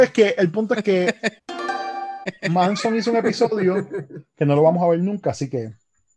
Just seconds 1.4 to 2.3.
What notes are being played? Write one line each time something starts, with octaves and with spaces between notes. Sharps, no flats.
F4
D5
G5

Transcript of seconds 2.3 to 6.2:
Manson hizo un episodio que no lo vamos a ver nunca, así que.